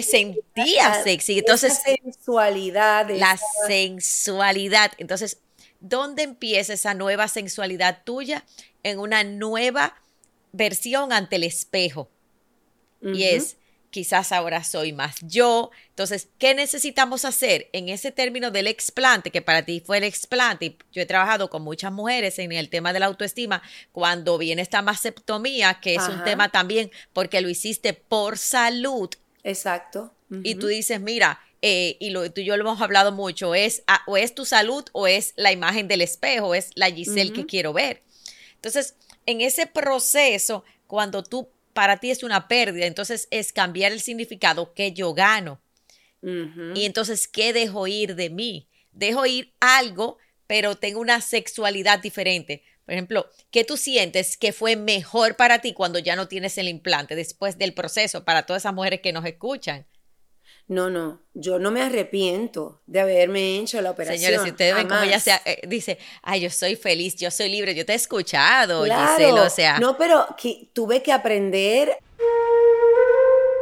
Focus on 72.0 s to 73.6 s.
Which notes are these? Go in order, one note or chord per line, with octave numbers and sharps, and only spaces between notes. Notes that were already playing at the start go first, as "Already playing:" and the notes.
A#4
B4
B4
C5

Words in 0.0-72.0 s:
sentía sexy. Entonces, la sensualidad. La sensualidad. Entonces, ¿dónde empieza esa nueva sensualidad tuya? En una nueva versión ante el espejo. Y es, quizás ahora soy más yo. Entonces, ¿qué necesitamos hacer en ese término del explante, que para ti fue el explante? Yo he trabajado con muchas mujeres en el tema de la autoestima, cuando viene esta mastectomía, que es un tema también porque lo hiciste por salud. Exacto. Y tú dices, mira, eh, y lo, tú y yo lo hemos hablado mucho, es o es tu salud o es la imagen del espejo, es la Giselle que quiero ver. Entonces, en ese proceso, cuando tú para ti es una pérdida, entonces es cambiar el significado que yo gano. Y entonces, ¿qué dejo ir de mí? dejo ir algo, pero tengo una sexualidad diferente. Por ejemplo, ¿qué tú sientes que fue mejor para ti cuando ya no tienes el implante después del proceso para todas esas mujeres que nos escuchan? No, no, yo no me arrepiento de haberme hecho la operación. Señores, si ustedes ven cómo ella se, eh, dice, ay, yo soy feliz, yo soy libre, yo te he escuchado, claro. o sea. No, pero que, tuve que aprender